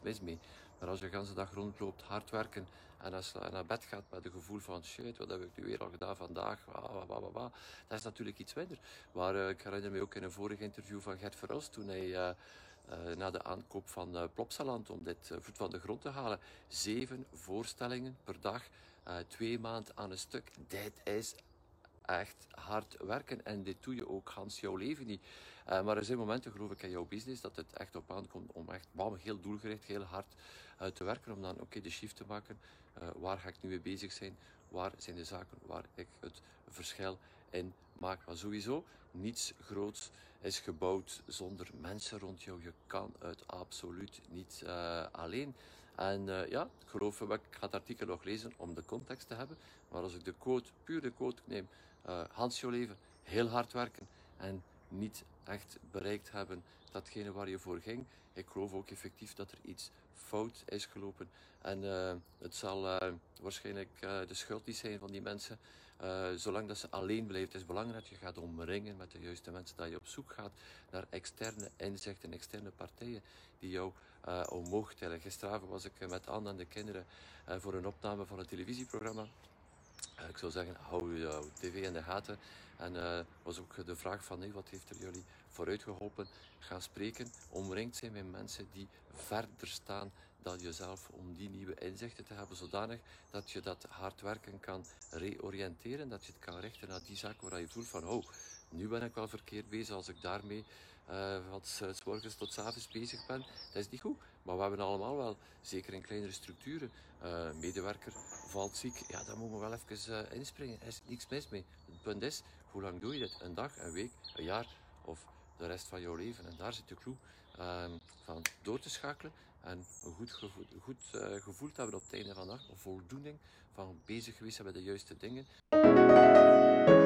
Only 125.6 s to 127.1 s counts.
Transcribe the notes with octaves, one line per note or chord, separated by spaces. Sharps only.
D#4
B2 G#3 C#4 E4
F#4
D#5
F#5
E5
D#5
E3 G#3 C#4 C#5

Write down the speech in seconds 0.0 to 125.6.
mis mee. Maar als je de hele dag rondloopt, hard werken en als je naar bed gaat met een gevoel van shit, wat heb ik nu weer al gedaan vandaag, wa, wa, wa, dat is natuurlijk iets minder. Maar uh, ik herinner me ook in een vorig interview van Gert Verhulst, toen hij... Uh, na de aankoop van Plopsaland om dit voet van de grond te halen. Zeven voorstellingen per dag, twee maanden aan een stuk. Dit is echt hard werken en dit doe je ook gans jouw leven niet. Uh, maar er zijn momenten, geloof ik, in jouw business dat het echt op aankomt om echt bam, heel doelgericht, heel hard uh, te werken. Om dan oké de shift te maken. Uh, waar ga ik nu mee bezig zijn? Waar zijn de zaken waar ik het verschil in maak? Maar sowieso, niets groots is gebouwd zonder mensen rond jou. Je kan het absoluut niet alleen. En ja, ik geloof, ik ga het artikel nog lezen om de context te hebben. Maar als ik de quote, puur de quote neem, uh, Hans leven, heel hard werken en niet echt bereikt hebben datgene waar je voor ging. Ik geloof ook effectief dat er iets fout is gelopen. En uh, het zal uh, waarschijnlijk de schuld niet zijn van die mensen. zolang dat ze alleen blijven. Het is belangrijk dat je gaat omringen met de juiste mensen. Dat je op zoek gaat naar externe inzichten, externe partijen die jou omhoog tellen. Gisteravond was ik met Anne en de kinderen voor een opname van een televisieprogramma. Ik zou zeggen, hou je tv in de gaten. En uh, was ook de vraag van, hey, wat heeft er jullie vooruit geholpen? Ga spreken, omringd zijn met mensen die verder staan dan jezelf om die nieuwe inzichten te hebben, zodanig dat je dat hard werken kan reoriënteren, dat je het kan richten naar die zaak waar je voelt van, oh, nu ben ik wel verkeerd bezig als ik daarmee uh, van s morgens tot s avonds bezig ben. Dat is niet goed. Maar we hebben allemaal wel, zeker in kleinere structuren, uh, medewerker valt ziek. Ja, dan moeten we wel even uh, inspringen. Er is niks mis mee. Het punt is, hoe lang doe je dit? Een dag, een week, een jaar of de rest van jouw leven? En daar zit de clue uh, van door te schakelen en een goed, gevoel, gevoel te hebben op het einde van de dag. Een voldoening van bezig geweest zijn met de juiste dingen.